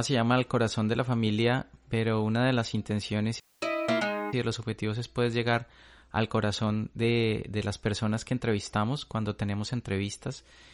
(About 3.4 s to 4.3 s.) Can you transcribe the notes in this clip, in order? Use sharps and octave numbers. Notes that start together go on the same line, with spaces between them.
E4 D#5
A#3 E4 F4
G#3 D#4